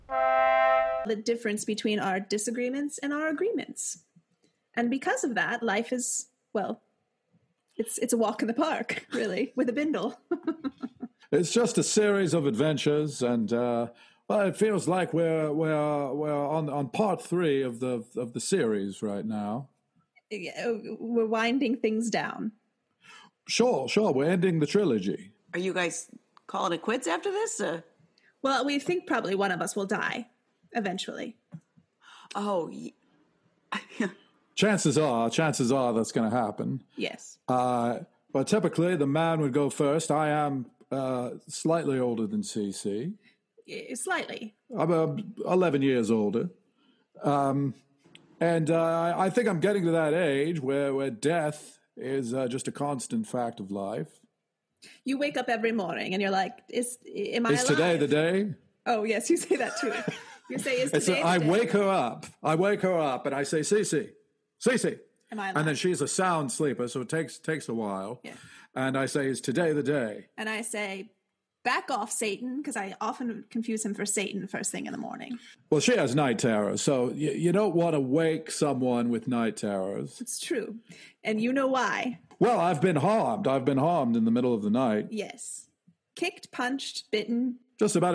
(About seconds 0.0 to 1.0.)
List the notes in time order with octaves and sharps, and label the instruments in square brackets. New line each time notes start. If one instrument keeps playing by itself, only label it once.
[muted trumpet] C4 [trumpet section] E5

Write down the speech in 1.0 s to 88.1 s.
the difference between our disagreements and our agreements. And because of that, life is well, it's it's a walk in the park, really, with a bindle. It's just a series of adventures, and uh, well, it feels like we're we're we're on on part three of the of the series right now. Yeah, we're winding things down. Sure, sure, we're ending the trilogy. Are you guys calling it quits after this? Uh, Well, we think probably one of us will die eventually. oh, y- Chances are, chances are that's going to happen. Yes. Uh, but typically, the man would go first. I am uh, slightly older than Cece. Slightly. I'm uh, 11 years older. Um, and uh, I think I'm getting to that age where, where death is uh, just a constant fact of life. You wake up every morning and you're like, "Is am I Is today the day? Oh yes, you say that too. You say, "Is today the I day?" wake her up. I wake her up and I say, Cece, Cece. Am I And then she's a sound sleeper, so it takes takes a while. Yeah. And I say, Is today the day? and I say, "Back off, Satan," because I often confuse him for Satan first thing in the morning. Well, she has night terrors, so you, you don't want to wake someone with night terrors. It's true, and you know why? Well, I've been harmed. I've been harmed in the middle of the night. Yes, kicked, punched, bitten. Just about